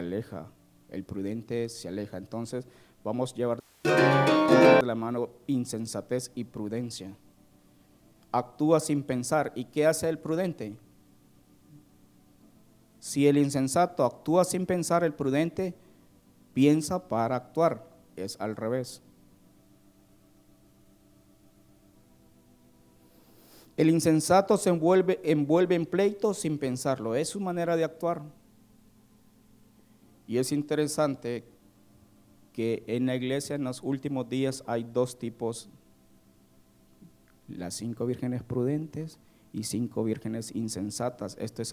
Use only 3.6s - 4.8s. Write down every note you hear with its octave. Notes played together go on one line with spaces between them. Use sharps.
F#4 A#4 C5 D#5
C#3 F#3 G4 D5
D5 F#5
D#4 D#5 F5 C#6
C3 D#4 F4 A#4
F3 A3 D4 G5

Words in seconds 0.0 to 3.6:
aleja, el prudente se aleja. Entonces vamos a llevar